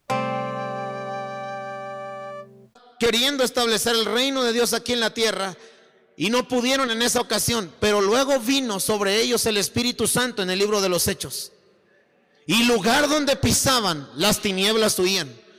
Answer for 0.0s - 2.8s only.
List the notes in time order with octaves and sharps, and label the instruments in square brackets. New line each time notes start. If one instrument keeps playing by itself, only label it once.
[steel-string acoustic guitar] C3 G3 A3 [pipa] C4 [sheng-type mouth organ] D5 [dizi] G5